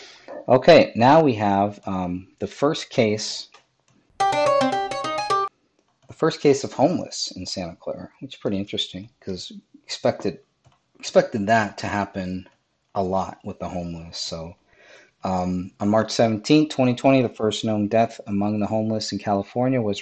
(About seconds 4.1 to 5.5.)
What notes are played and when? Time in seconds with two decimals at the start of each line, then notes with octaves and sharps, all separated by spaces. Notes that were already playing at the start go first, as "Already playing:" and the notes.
4.20 G4
4.32 D4
4.46 C#5
4.61 C4
4.72 G4
4.91 C#5
5.04 D#4
5.18 G#5
5.30 G4